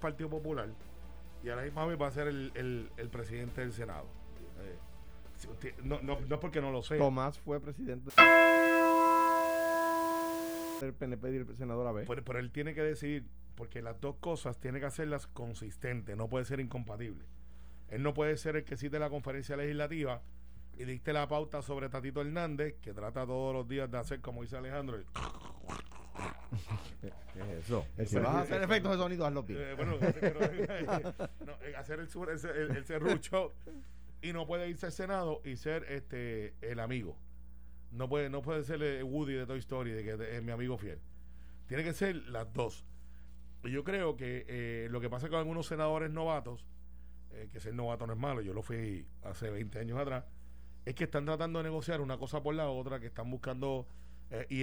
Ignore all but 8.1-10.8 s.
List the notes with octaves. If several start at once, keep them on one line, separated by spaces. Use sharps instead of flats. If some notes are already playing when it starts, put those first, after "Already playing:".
E4 C5 E5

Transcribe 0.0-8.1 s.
Partido Popular y a la misma vez va a ser el, el, presidente del Senado. Eh, no, no, no es porque no lo sé. Tomás fue presidente